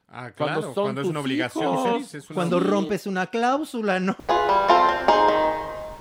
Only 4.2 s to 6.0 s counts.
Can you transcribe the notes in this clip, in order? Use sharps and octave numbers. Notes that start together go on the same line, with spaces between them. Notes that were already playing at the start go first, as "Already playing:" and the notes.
F4 G#4 B4
G3
C4 F4 A4 C5
C4
D#4 G#4 C5
D#3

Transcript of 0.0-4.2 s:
Ah, cuando claro, son cuando es tus una obligación, hijos. sí, es una- Cuando rompes una cláusula, ¿no?